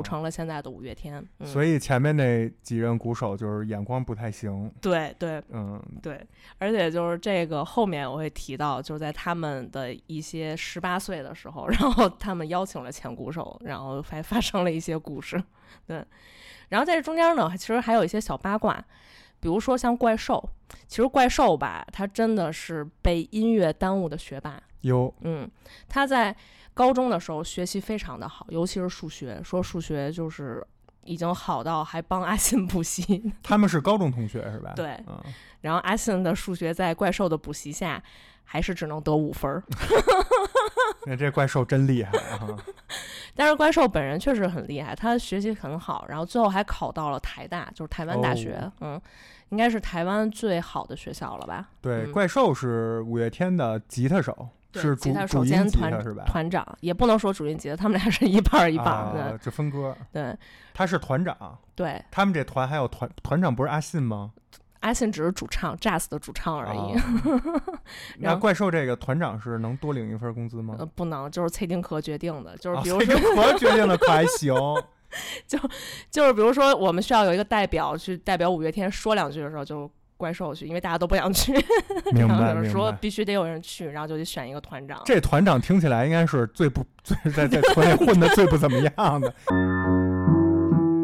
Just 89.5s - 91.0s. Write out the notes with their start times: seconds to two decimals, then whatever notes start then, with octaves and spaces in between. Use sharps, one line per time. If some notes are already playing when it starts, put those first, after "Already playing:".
Already playing: F#2 A6
89.84 F#2
90.27 E3
90.72 E3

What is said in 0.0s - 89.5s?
成了现在的五月天。嗯、所以前面那几任鼓手就是眼光不太行，对对嗯，对，而且就是这个后面我会提到，就是在他们的一些十八岁的时候， 然后他们邀请了前鼓手，然后还发生了一些故事。对，然后在这中间呢，其实还有一些小八卦，比如说像怪兽，其实怪兽吧，他真的是被音乐耽误的学霸。有嗯，他在高中的时候学习非常的好，尤其是数学，说数学就是已经好到还帮阿信补习。他们是高中同学是吧？对嗯，然后阿信的数学在怪兽的补习下，还是只能得五分儿。那这怪兽真厉害啊！但是怪兽本人确实很厉害，他学习很好，然后最后还考到了台大，就是台湾大学，哦嗯，应该是台湾最好的学校了吧？对，嗯怪兽是五月天的吉他手，是主吉他手主音团他是吧？团长，也不能说主音吉他，他们俩是一半儿一半儿的。啊，这分割，对他是团长，对，他们这团还有团团长不是阿信吗？阿信只是主唱，Jazz 的主唱而已。啊然后那怪兽这个团长是能多领一份工资吗呃，？不能，就是崔丁壳决定的，就是啊比如说，这个可决定的可还行，就就是比如说，我们需要有一个代表去代表五月天说两句的时候，就怪兽去，因为大家都不想去，明白明白。说必须得有人去，然后就得选一个团长。这团长听起来应该是最不最在在团里混的最不怎么样的